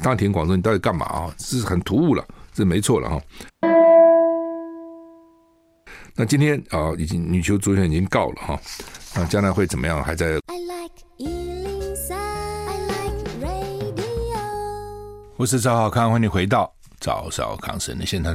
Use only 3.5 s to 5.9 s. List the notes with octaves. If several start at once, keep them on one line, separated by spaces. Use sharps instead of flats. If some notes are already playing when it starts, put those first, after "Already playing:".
E4 E5